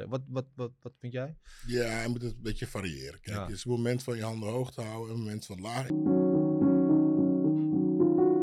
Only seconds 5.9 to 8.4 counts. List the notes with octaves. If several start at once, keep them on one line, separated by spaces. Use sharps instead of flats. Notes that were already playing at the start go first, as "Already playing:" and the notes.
Already playing: D#3 F#3 C#4
F#3 C#4
D#3
F#3 C#4
D#3 D#4
F#3 C#4
D#3
F#3 C#4
D#3 F4
F#4